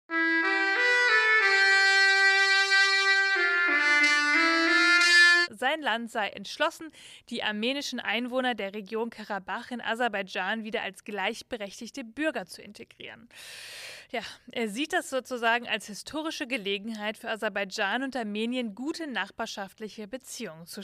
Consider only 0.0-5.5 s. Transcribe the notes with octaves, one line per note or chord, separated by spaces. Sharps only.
E4
G4
B4
A4
G4
F4
D4
D4
E4
F4
F4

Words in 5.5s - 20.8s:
Sein Land sei entschlossen, die armenischen Einwohner der Region Karabach in Aserbaidschan wieder als gleichberechtigte Bürger zu integrieren. Ja, er sieht das sozusagen als historische Gelegenheit für Aserbaidschan und Armenien gute nachbarschaftliche Beziehungen zu